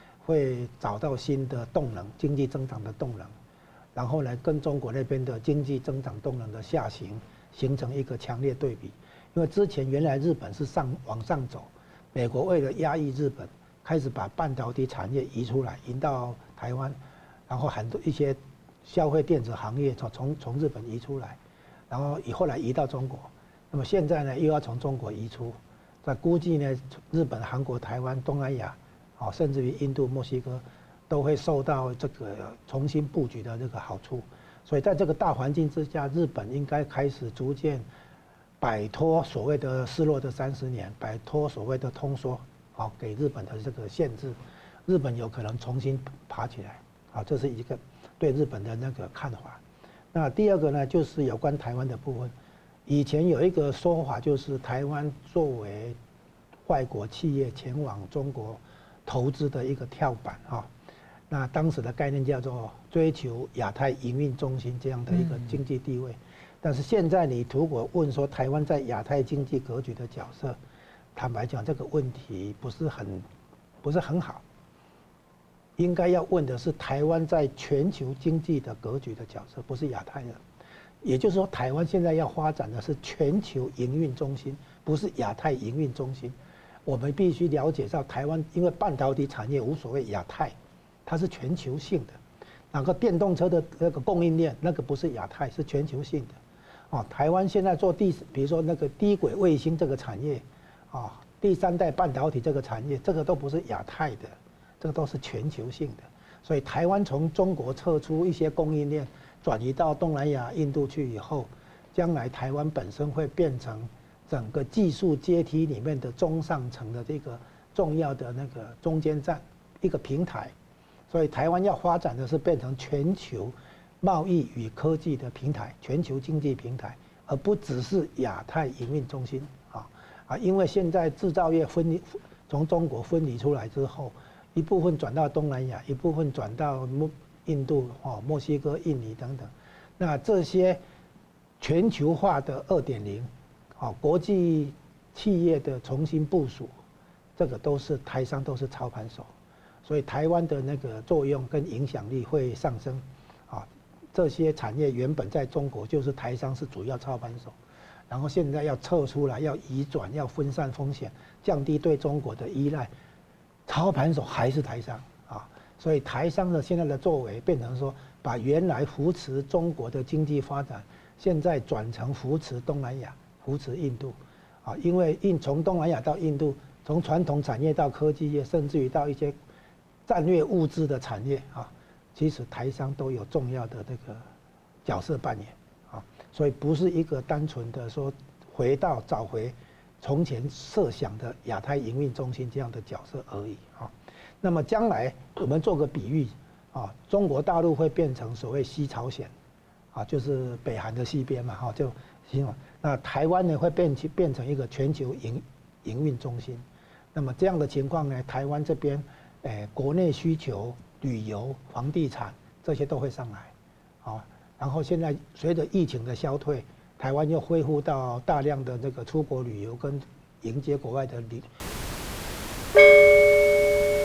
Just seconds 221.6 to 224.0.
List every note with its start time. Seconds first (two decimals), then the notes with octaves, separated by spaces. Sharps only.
222.75 G#4 D5 C#7